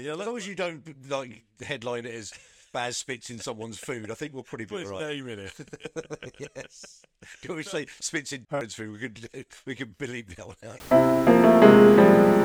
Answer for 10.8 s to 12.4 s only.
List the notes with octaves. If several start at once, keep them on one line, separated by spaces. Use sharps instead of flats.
C3 E4
F3 A#3
A3
C3 G#3
F3 G3